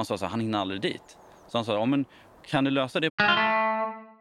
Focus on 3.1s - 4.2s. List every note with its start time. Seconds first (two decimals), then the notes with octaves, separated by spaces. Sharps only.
3.20 G#3
3.28 F4
3.37 A3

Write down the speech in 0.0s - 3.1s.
sa så här, han hinner aldrig dit. Så han sa, ja, men kan du lösa det